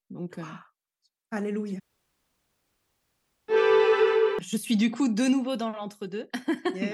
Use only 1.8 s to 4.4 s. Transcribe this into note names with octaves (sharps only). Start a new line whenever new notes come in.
G4 A4 B4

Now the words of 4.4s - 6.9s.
Je suis du coup de nouveau dans l'entre-deux.